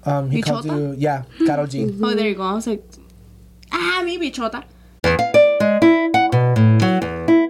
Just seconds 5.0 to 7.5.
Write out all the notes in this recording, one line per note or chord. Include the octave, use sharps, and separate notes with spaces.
E2
F5
D5
G#3
E4
F#5
B2
A2
F#3
E2
E4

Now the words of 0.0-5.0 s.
Um, he called you. Yeah, Karol G. Oh, there you go. I was like, ah, maybe chota.